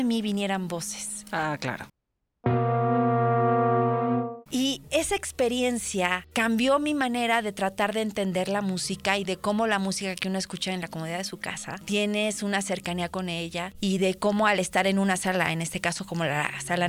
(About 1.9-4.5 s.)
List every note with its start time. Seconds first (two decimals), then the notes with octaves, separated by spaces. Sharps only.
2.46 B2 A#3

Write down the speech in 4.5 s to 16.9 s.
Y esa experiencia cambió mi manera de tratar de entender la música y de cómo la música que uno escucha en la comodidad de su casa tienes una cercanía con ella y de cómo al estar en una sala, en este caso como la sala